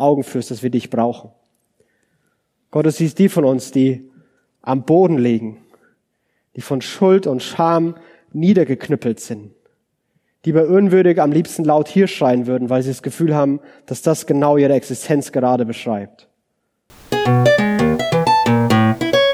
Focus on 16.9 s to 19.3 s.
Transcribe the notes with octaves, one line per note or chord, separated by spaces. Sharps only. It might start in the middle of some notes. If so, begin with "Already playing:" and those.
G#4
B2
D5
G#3
D#2
E5
E3
A5
A#2
A2
E4
C#5